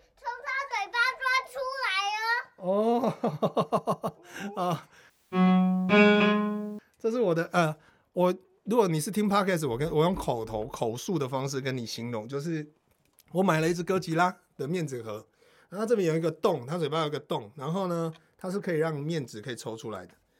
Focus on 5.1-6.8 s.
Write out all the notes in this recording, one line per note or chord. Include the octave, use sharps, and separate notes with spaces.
F#3
G#3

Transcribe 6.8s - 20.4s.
这是我的呃，我 如果你是听 Podcast，我跟我用口头口述的方式跟你形容，就是。我买了一只哥吉拉的面纸盒，然后这边有一个洞，它嘴巴有一个洞，然后呢，它是可以让面纸可以抽出来的。